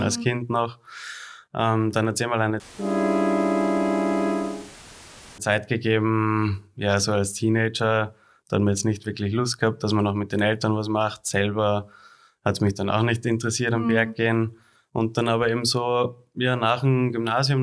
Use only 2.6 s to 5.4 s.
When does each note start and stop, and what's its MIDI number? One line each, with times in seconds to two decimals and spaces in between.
2.80 4.71 55
2.80 4.71 61
2.80 4.71 62
2.80 4.71 64
2.80 4.71 65
2.80 4.71 68